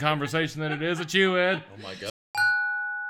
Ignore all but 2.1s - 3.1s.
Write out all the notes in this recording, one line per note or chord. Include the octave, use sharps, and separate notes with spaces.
G#5 F#6